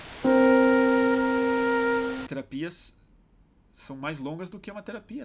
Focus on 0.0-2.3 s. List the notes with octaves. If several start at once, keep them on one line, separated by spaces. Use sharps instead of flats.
C4 A#4
A#4